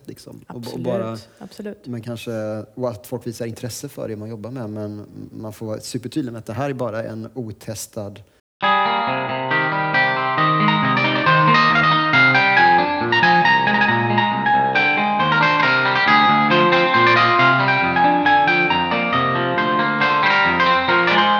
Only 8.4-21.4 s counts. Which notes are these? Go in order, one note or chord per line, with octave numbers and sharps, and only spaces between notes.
G3 G#4
A#3
C3
C3
D#3 G4
G3
C3 G4
C4
D#3 D#5
G#3
A#5
C3 D#5
D5
D#4
D5
D#3 C5
A#3
D#5
D#2
F5
D#5
D#4
C3 F5
G3 G5
F2 G#5
D4
A#2
A#5
F3 G#5
C2 A#5
G#3 G#5
A#5
G#5
A#2 A#5
G#3
A#5
C2
G#5
C2
D3 G5
G#3
D#2 C5
A#4
D4 C5
C5
C3 A#4
G3
G4
D2 G#4
D2
F3 C5
C4 C5
A#2 C5
D5
F4 D#5
C3 F5
G3
G5
F2
G#5
D4
D3 G#5
F3 G5
F2 A#5
A#3 D5
C3 D#5
F3
D2 C5
A#3
D3 C5
G3 C5
A#4
F2
C5
C4
F3 A#4
G#3 D5
C5